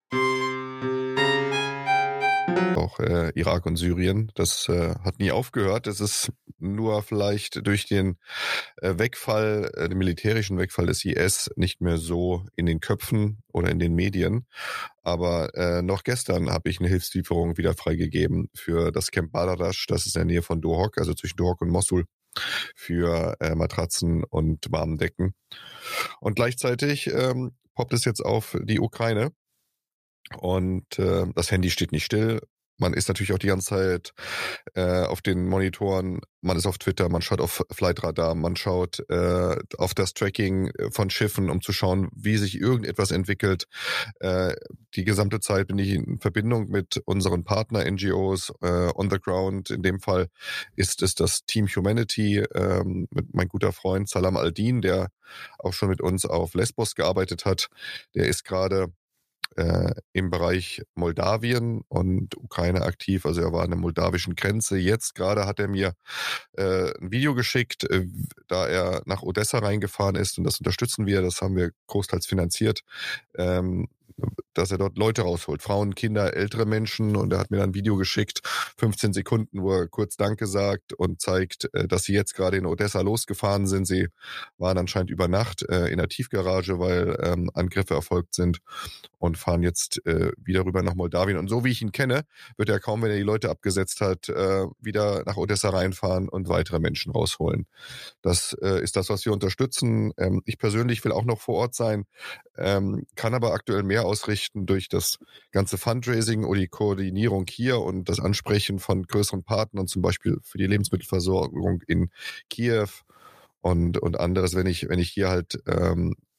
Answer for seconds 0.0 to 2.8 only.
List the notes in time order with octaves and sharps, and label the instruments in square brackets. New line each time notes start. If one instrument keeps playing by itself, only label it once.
[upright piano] C3 [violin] C6
[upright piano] C3
[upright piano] C#3 [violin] A#5
[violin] G#5
G5
G5
[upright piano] F3
F#3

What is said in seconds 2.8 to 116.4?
auch äh, Irak und Syrien. Das äh, hat nie aufgehört. Es ist nur vielleicht durch den äh, Wegfall, äh, den militärischen Wegfall des IS nicht mehr so in den Köpfen oder in den Medien. Aber äh, noch gestern habe ich eine Hilfslieferung wieder freigegeben für das Camp Badadash. Das ist in der Nähe von Dohok, also zwischen Dohok und Mosul für äh, Matratzen und warmen Decken. Und gleichzeitig ähm, poppt es jetzt auf die Ukraine. Und äh, das Handy steht nicht still. man ist natürlich auch die ganze Zeit äh, auf den Monitoren, man ist auf Twitter, man schaut auf Flightradar, man schaut äh, auf das Tracking von Schiffen, um zu schauen, wie sich irgendetwas entwickelt. Äh, die gesamte Zeit bin ich in Verbindung mit unseren Partner-NGOs äh, on the ground. In dem Fall ist es das Team Humanity äh, mit mein guter Freund Salam Aldin, der auch schon mit uns auf Lesbos gearbeitet hat. Der ist gerade äh, im Bereich Moldawien und Ukraine aktiv. Also er war an der moldawischen Grenze. Jetzt gerade hat er mir äh, ein Video geschickt, äh, da er nach Odessa reingefahren ist und das unterstützen wir. Das haben wir großteils finanziert. Ähm, dass er dort Leute rausholt, Frauen, Kinder, ältere Menschen und er hat mir dann ein Video geschickt, 15 Sekunden, wo er kurz Danke sagt und zeigt, äh, dass sie jetzt gerade in Odessa losgefahren sind. Sie waren anscheinend über Nacht äh, in der Tiefgarage, weil ähm, Angriffe erfolgt sind und fahren jetzt äh, wieder rüber nach Moldawien. Und so wie ich ihn kenne, wird er kaum, wenn er die Leute abgesetzt hat, wieder nach Odessa reinfahren und weitere Menschen rausholen. Das ist das, was wir unterstützen. Ähm, ich persönlich will auch noch vor Ort sein, ähm, kann aber aktuell mehr ausrichten durch das ganze Fundraising oder die Koordinierung hier und das Ansprechen von größeren Partnern, zum Beispiel für die Lebensmittelversorgung in Kiew und, und anderes, wenn ich, wenn ich hier halt ähm,